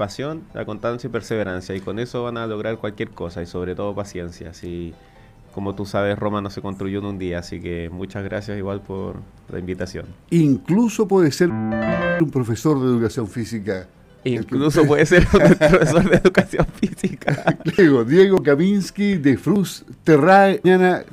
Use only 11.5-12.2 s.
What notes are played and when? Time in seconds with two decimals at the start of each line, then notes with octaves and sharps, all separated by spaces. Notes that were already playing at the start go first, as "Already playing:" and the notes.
Already playing: A2
11.72 D5
11.82 E5
11.87 F3 D5
12.01 C5